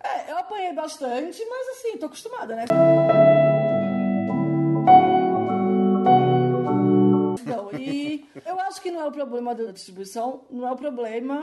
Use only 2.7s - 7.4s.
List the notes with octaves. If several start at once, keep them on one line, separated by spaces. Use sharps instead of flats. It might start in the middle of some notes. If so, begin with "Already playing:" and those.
Already playing: D3 F#3 C4 E4 A4 E5
D3 F#3 A3 C4 E5
A2 G3 B3
D3 F#3 A3 C4 E4
A2 F#3 A3 C4 F#4 F#5
G3 B3 F#4 A4
C3 E3 B3 F#4 F#5
B2 G3 D4 F#4 A4